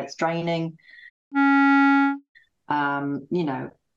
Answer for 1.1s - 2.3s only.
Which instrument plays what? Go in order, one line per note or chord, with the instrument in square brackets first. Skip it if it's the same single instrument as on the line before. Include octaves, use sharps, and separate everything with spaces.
[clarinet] C#4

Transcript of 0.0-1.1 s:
it's draining.